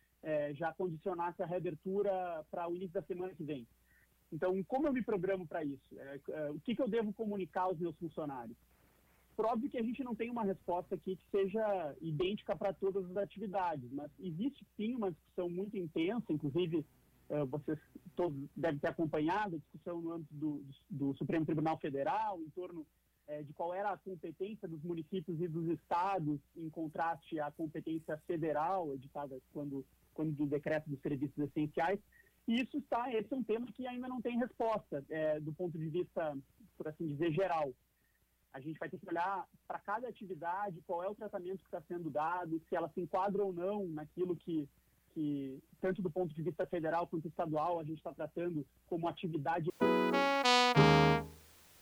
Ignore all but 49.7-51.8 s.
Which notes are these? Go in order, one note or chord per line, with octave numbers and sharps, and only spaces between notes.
F#3 B3 E4 G#4 B4
C#4
B3
D#2 D#3 G#3 A#3 C#4 G#4